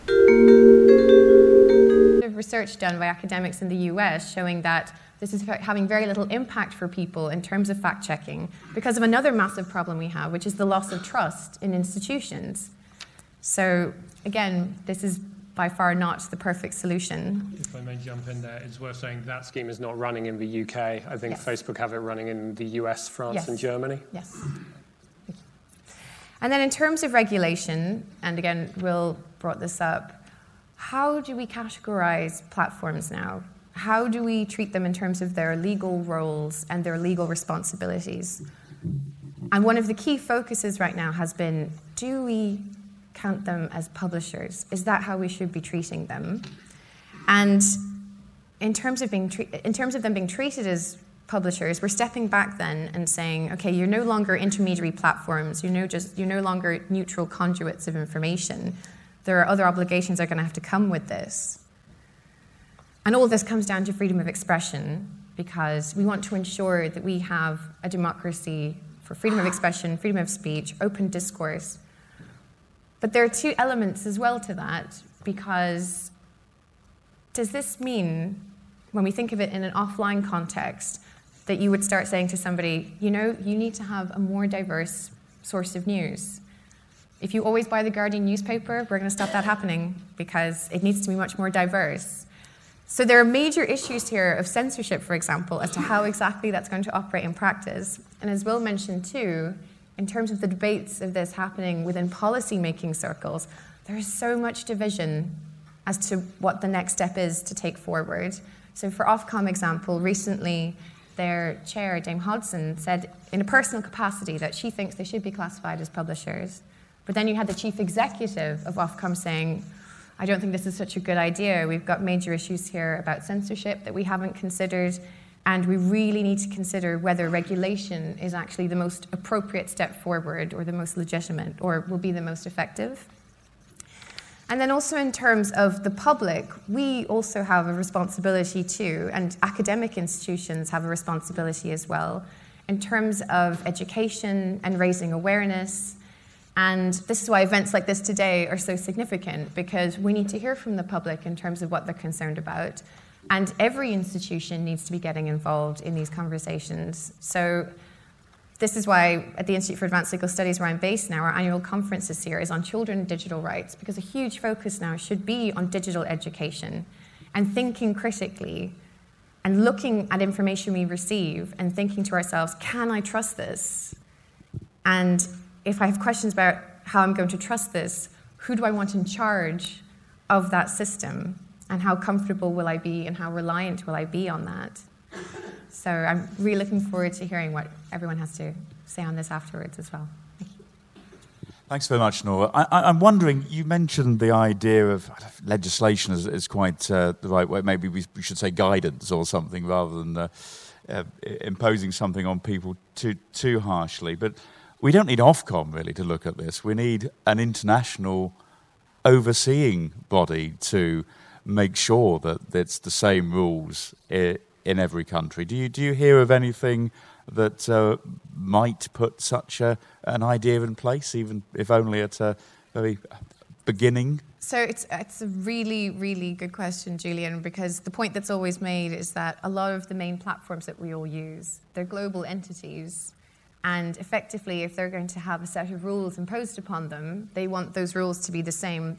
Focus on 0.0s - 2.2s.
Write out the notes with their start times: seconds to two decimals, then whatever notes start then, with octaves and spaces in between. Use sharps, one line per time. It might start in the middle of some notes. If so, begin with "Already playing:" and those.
0.08 F4 G4 A#4
0.28 A#3
0.48 A#3 G4 A#4
0.68 A#3
0.88 C#4 G#4 C5
0.98 G4 A#4
1.09 C#4 G4
1.29 F4
1.49 A#3
1.69 A#3 G4 A#4
1.89 D#4 G#4